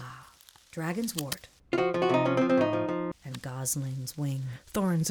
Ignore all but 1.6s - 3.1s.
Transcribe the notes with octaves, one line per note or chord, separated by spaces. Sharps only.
F4
F3 F#4
F3
F#4
C3 D#4
F3 C#4
C4
F3
C4
A2 D#4
F3
F3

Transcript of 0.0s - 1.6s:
Ah, dragon's wort